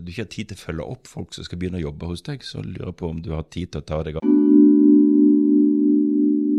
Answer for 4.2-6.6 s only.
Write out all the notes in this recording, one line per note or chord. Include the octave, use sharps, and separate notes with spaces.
A3 B3 D4 F#4